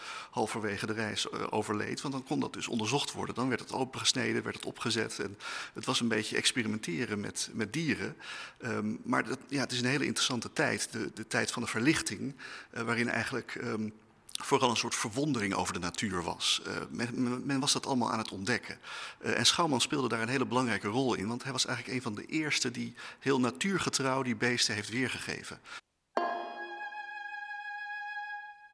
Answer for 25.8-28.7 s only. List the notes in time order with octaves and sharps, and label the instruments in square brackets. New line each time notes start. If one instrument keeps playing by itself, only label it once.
[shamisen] F4 [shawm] G#5